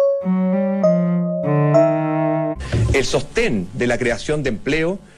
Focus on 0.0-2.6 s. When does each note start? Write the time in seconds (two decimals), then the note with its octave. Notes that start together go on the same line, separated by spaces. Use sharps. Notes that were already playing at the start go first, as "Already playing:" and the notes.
Already playing: C#5
0.22 F#3
0.53 G3
0.83 F3 D#5
1.44 D3
1.74 D#3 E5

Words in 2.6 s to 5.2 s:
El sostén de la creación de empleo